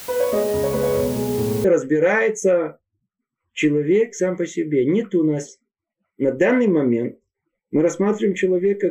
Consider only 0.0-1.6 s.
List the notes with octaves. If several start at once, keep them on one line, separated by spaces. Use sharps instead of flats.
B4
C#5
G#3 D#5
C#2
C#5
G#3 B4
C#5
B1
G#3
A2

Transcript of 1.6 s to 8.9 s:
разбирается человек сам по себе. Нет у нас на данный момент, мы рассматриваем человека